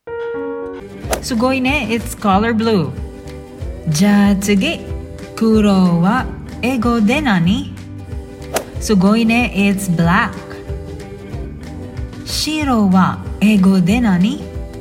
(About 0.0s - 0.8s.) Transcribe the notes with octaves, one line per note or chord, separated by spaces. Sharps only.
A#4
C#4
F#4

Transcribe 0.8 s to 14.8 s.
Sugoi ne, it's color blue. Ja tsugi, kuro wa ego de nani? Sugoi ne, it's black. Shiro wa ego de nani?